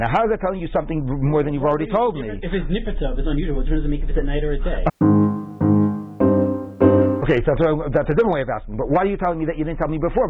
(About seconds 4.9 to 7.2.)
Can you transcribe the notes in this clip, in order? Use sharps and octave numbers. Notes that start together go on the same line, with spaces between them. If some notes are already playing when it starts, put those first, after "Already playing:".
G#2 D#3 G#3
G#2 D#3 G#3
G2 G3 C4 D#4
G2 G3 C4 D#4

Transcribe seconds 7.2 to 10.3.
Okay, so that's, that's a different way of asking. But why are you telling me that you didn't tell me before?